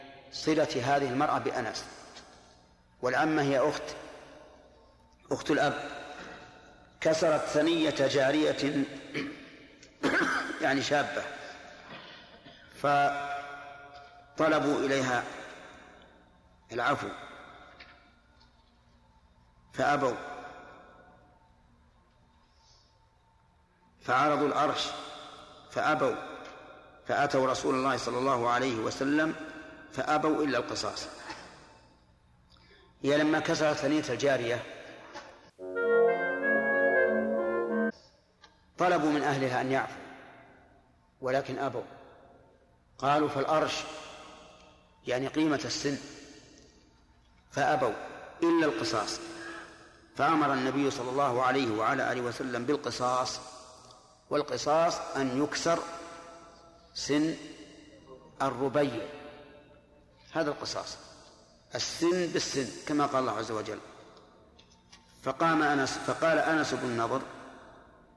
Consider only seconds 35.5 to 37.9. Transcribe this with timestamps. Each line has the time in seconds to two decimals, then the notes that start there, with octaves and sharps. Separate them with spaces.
35.59 F#2
35.75 A3 A#4
35.91 F3
36.07 F#2 C5
36.24 F#2
36.40 A3 C#5
36.55 C#3
36.71 F#2 C#5
36.89 F#2
36.94 C5
37.05 A3
37.20 C#3
37.36 D#2 F4
37.53 D#2
37.68 A3 D#4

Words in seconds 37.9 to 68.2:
طلبوا من أهلها أن يعفوا ولكن أبوا. قالوا فالأرش يعني قيمة السن فأبوا إلا القصاص. فأمر النبي صلى الله عليه وعلى آله وسلم بالقصاص والقصاص أن يكسر سن الربيع. هذا القصاص. السن بالسن كما قال الله عز وجل. فقام أنس فقال أنس بن النضر